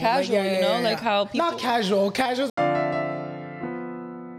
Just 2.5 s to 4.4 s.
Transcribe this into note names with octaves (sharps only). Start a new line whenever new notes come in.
D3 F3 C4 D5 F5
E5
E5
F3 B3 F4